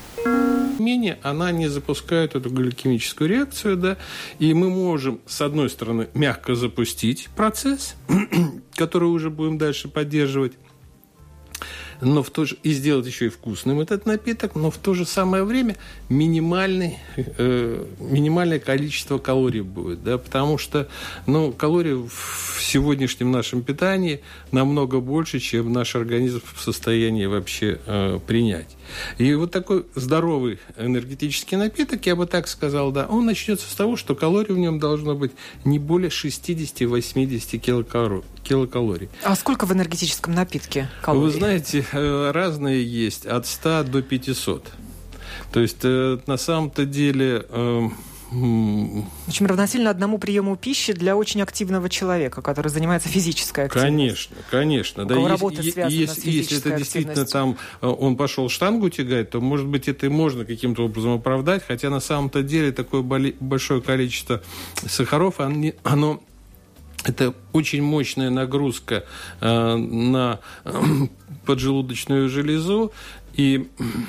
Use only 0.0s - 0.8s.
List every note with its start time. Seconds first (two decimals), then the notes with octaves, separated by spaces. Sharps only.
0.18 A#4
0.25 B3
0.33 C#4